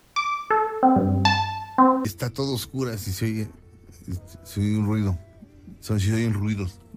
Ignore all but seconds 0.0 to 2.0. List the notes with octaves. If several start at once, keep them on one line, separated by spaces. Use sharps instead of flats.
D6
A4
C4
G2
A5
C4